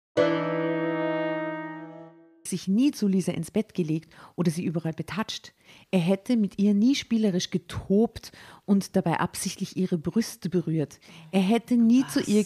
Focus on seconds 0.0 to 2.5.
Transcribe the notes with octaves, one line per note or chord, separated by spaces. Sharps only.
E3 D4 D#4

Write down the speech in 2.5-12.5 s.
sich nie zu Lisa ins Bett gelegt oder sie überall betatscht. Er hätte mit ihr nie spielerisch getobt und dabei absichtlich ihre Brüste berührt. Er hätte nie zu ihr